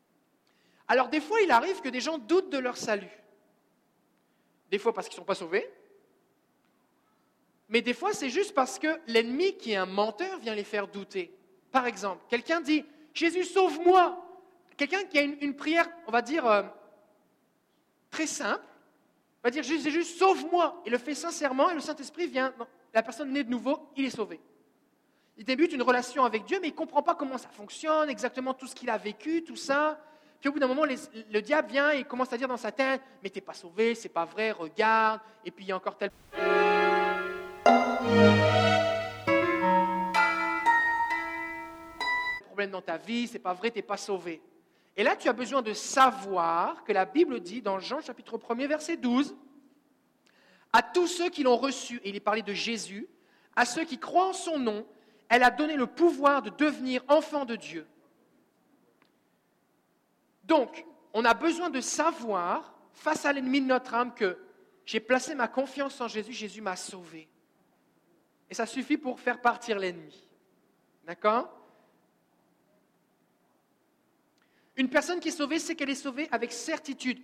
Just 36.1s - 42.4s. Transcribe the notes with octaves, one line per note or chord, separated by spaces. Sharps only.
F#3 F4 G#4 D5 E5 G#5
B3 C4 F5
G#2 A#4 D#5
E5 F#5
E4 C#5
F4
F#3
E4 A5 D#6 F6
A#5
E4
B5